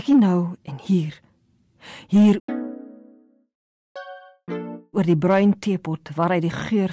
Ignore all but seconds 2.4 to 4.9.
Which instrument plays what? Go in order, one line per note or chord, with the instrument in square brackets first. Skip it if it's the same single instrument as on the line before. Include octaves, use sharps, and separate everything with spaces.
[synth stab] A3 B3 C#4 D#4
C#5 F#5 G6
F3 A#3 D4 A4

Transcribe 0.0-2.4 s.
ek nou en hier hier